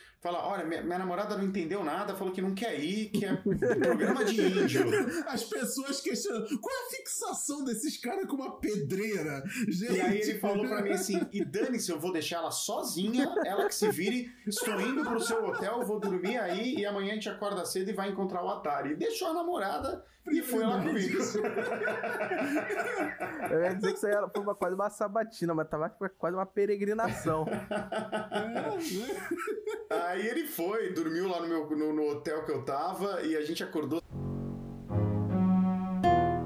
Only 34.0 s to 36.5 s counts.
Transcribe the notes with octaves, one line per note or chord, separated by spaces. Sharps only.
F#1
F2 G#2
F#3
E2 B2 F4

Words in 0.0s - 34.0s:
fala: Olha, minha, minha, namorada não entendeu nada, falou que não quer ir, que é um programa de índio. As pessoas questionam: qual é a fixação desses caras com uma pedreira? Gente. E aí ele falou para mim assim: E dane-se, eu vou deixar ela sozinha, ela que se vire, estou indo pro seu hotel, vou dormir aí e amanhã a gente acorda cedo e vai encontrar o Atari. E deixou a namorada e foi lá comigo. Eu ia dizer que isso aí era, foi uma, quase uma sabatina, mas tava quase uma peregrinação. Aí ele foi, dormiu lá no, meu, no, no, hotel que eu tava e a gente acordou